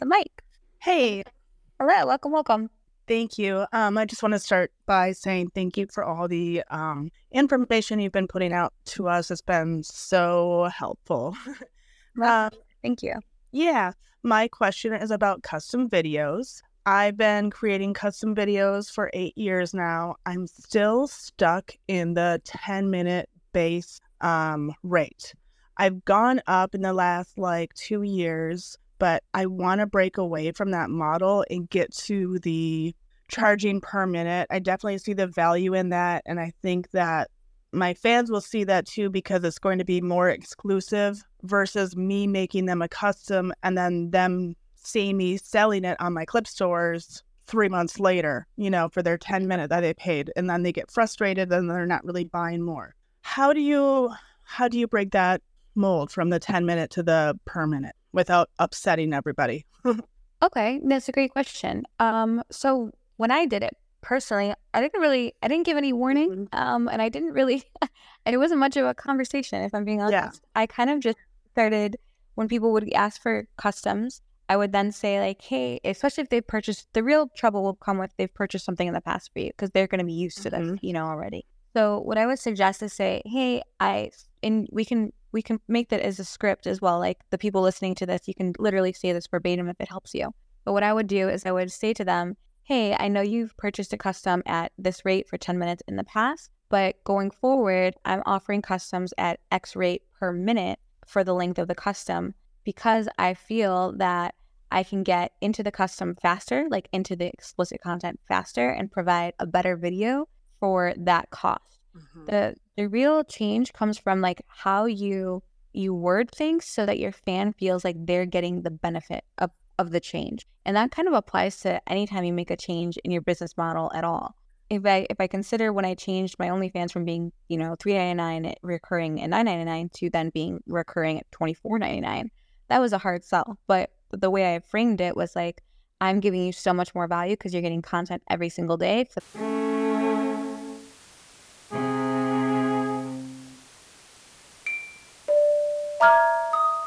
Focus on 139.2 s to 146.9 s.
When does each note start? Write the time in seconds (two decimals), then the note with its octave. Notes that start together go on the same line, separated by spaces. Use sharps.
139.36 A3 C#4
141.72 C3 G#4
144.66 D7
145.28 D5
146.00 E5 A#5 D6 F6 G#6
146.53 D#6